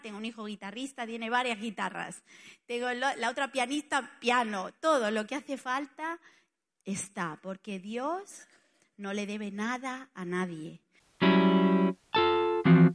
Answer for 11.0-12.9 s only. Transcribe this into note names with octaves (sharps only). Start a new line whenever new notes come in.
F#3 G3 C#4 E4
F4 A4 A5
E3 F3 C4 F#4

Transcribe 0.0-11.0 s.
Tengo un hijo guitarrista, tiene varias guitarras. Tengo la otra pianista, piano. Todo lo que hace falta está, porque Dios no le debe nada a nadie.